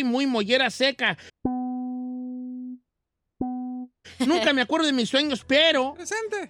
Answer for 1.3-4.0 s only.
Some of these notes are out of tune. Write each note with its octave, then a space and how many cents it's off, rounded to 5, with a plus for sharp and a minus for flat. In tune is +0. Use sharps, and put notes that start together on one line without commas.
B3 +30
B3 +30